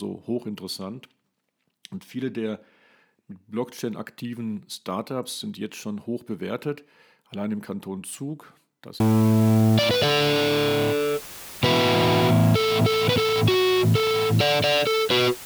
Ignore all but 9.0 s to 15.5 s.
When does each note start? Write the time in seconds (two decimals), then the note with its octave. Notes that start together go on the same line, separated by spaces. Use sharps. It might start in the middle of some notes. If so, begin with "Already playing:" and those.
Already playing: A2 A3 E4
9.79 D5
9.91 B4
10.02 A4 D5
11.63 A2 E3 B3 E4 F#4 B4
12.55 A4
12.86 A4
13.09 B4
13.18 A4
13.48 F#4
13.95 A4
14.40 A4 D5
14.64 A4 D5
14.87 A4
15.10 F#4 B4